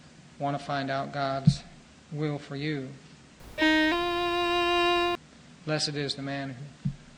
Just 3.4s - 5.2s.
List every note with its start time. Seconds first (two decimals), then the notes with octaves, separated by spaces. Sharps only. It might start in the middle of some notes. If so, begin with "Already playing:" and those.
3.59 D#4
3.92 F4